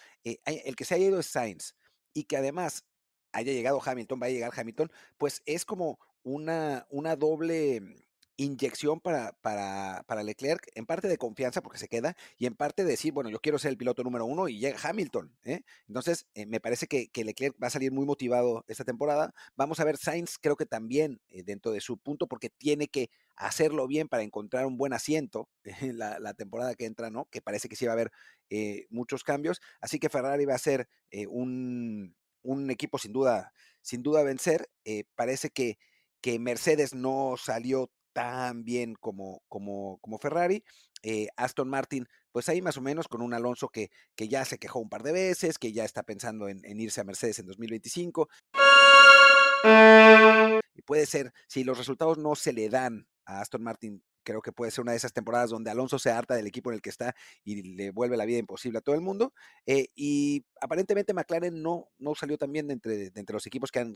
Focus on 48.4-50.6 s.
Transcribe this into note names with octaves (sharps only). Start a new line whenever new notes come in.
C#5 F6
A3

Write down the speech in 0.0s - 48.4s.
Eh, el que se haya ido es Sainz y que además haya llegado Hamilton, vaya a llegar Hamilton, pues es como una, una doble inyección para, para, para, Leclerc, en parte de confianza porque se queda, y en parte de decir, bueno, yo quiero ser el piloto número uno y llega Hamilton. ¿eh? Entonces, eh, me parece que, que, Leclerc va a salir muy motivado esta temporada. Vamos a ver Sainz, creo que también eh, dentro de su punto, porque tiene que hacerlo bien para encontrar un buen asiento en la, la temporada que entra, ¿no? Que parece que sí va a haber muchos cambios. Así que Ferrari va a ser un, un, equipo sin duda, sin duda vencer. parece que, que Mercedes no salió tan bien como, como, como Ferrari. Eh, Aston Martin, pues ahí más o menos con un Alonso que, que ya se quejó un par de veces, que ya está pensando en, irse a Mercedes en 2025.